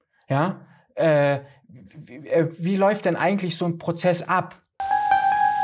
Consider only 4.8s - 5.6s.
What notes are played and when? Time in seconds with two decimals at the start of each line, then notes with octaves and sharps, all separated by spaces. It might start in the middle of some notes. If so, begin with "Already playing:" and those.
Already playing: G5
4.91 G#5
5.11 G5
5.32 G#5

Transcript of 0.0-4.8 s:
Ja, äh, wie, äh, wie läuft denn eigentlich so ein Prozess ab?